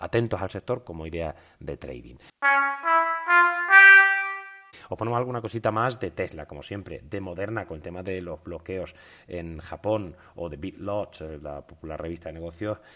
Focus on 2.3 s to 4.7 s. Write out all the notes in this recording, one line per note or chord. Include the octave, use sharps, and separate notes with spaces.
C#4
E4
F4
G4